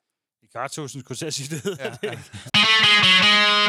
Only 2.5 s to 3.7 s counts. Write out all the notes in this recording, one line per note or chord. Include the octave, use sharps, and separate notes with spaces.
G#3
A3
G#3
F#3
G#3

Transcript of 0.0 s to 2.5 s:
i kartusen, skulle jeg sige det, ja, det. ikke?